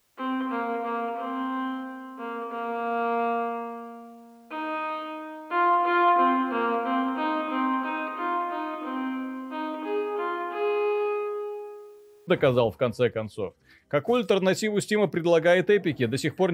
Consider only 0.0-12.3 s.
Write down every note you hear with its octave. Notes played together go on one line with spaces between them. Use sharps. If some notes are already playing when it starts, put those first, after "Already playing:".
C4
A#3
A#3
C4
A#3
A#3
D#4
F4
F4
C4
A#3
C4
D#4
C4
D#4
F4
D#4
C4
D#4
G#4
F4
G#4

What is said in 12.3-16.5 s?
доказал, в конце концов. Какую альтернативу Steam предлагает Эпики, до сих пор